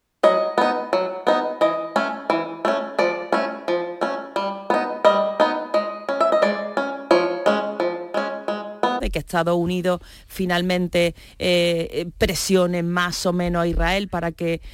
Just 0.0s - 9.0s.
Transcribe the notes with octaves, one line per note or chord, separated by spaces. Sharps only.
F#3 D#5
B3 D#4
F#3
B3 D#4
E3 D#5
A3 C#4
E3
A3 C#4
F3 D5
A3 C#4
F3
A3 C#4
G3
B3 D#4
G3 D#5
B3 D#4
G#3 D#5
C#4
E5
D#5
G#3 D5
C#4
F3 C#5
G#3 C#4
F3
G#3 C#4
G#3
B3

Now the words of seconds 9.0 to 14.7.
de que Estados Unidos finalmente eh, eh, presione más o menos a Israel para que,